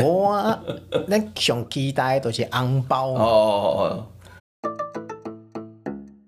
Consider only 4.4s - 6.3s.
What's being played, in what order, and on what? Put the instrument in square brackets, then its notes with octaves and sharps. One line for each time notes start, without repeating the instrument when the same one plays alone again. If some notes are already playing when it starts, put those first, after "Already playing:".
[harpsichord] A2 D5
D5
A2 B4
A4
A2
A2
C#2